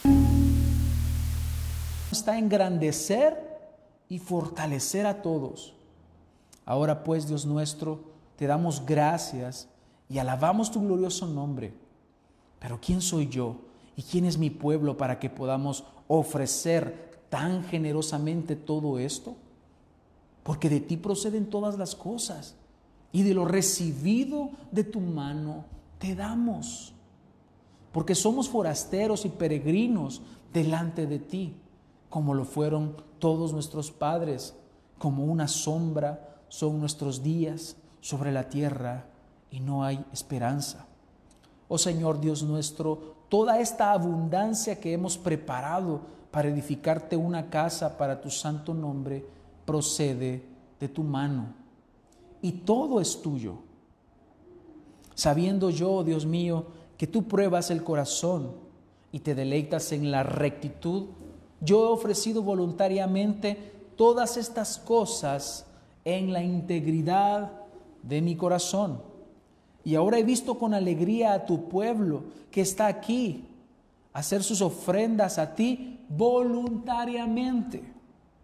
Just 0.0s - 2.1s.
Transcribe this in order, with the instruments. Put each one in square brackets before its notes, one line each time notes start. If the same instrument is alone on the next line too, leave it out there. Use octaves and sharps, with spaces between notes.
[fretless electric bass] D#1 C#4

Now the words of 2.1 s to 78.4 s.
está engrandecer y fortalecer a todos. Ahora pues, Dios nuestro, te damos gracias y alabamos tu glorioso nombre. Pero ¿quién soy yo y quién es mi pueblo para que podamos ofrecer tan generosamente todo esto? Porque de ti proceden todas las cosas y de lo recibido de tu mano te damos porque somos forasteros y peregrinos delante de ti, como lo fueron todos nuestros padres, como una sombra son nuestros días sobre la tierra y no hay esperanza. Oh Señor Dios nuestro, toda esta abundancia que hemos preparado para edificarte una casa para tu santo nombre procede de tu mano y todo es tuyo. Sabiendo yo, Dios mío, que tú pruebas el corazón y te deleitas en la rectitud, yo he ofrecido voluntariamente todas estas cosas en la integridad de mi corazón. Y ahora he visto con alegría a tu pueblo que está aquí, hacer sus ofrendas a ti voluntariamente.